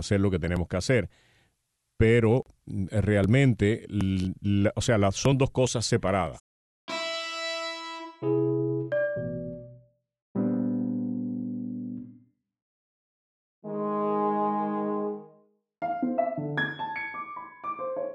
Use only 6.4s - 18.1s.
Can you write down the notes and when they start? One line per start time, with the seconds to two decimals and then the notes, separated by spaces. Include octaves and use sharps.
6.89 E4 E5
8.22 C3 E4 G#4
8.92 D5
9.16 A1 B2
10.35 A#2 G3 B3 C4 D4
13.65 D#3 G#3
15.82 F5
16.02 C4
16.18 E5
16.37 D3
16.57 G#6
16.79 A5
16.96 C#7
17.14 D6
17.36 B5
17.64 D6
17.79 C5
17.96 C#5